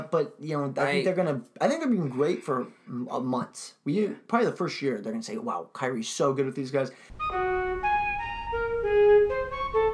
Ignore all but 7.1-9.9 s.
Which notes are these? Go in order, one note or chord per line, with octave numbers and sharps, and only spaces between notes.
D#6
F#4
G#5
A#5
A#4
G#4
C5
C#6
A4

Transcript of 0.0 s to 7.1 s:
but you know, I, think they're gonna. I think they're being great for months. We probably the first year they're gonna say, "Wow, Kyrie's so good with these guys."